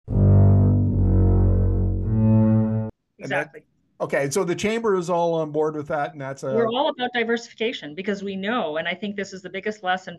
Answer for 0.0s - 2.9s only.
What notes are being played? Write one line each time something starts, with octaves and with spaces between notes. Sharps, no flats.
G1
F#1
A2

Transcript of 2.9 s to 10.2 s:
Exactly. Okay, so the chamber is all on board with that, and that's a. We're all about diversification because we know, and I think this is the biggest lesson